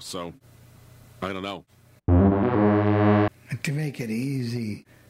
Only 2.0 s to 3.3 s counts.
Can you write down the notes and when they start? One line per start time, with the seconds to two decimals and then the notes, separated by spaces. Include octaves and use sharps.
2.08 F2
2.20 G2
2.31 G2
2.43 B2
2.55 G#2